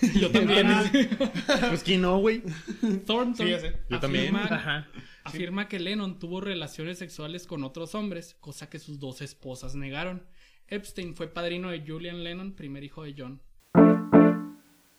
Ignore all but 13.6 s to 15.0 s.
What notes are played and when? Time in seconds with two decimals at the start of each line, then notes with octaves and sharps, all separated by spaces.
13.75 F3 A3 D4
14.12 F3 A3 D4